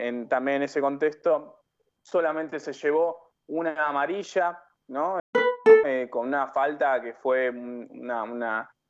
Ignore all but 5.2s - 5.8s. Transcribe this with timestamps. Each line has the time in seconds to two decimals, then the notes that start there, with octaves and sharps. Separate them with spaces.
5.35 B4
5.66 A4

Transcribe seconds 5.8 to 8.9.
Eh, con una falta que fue una,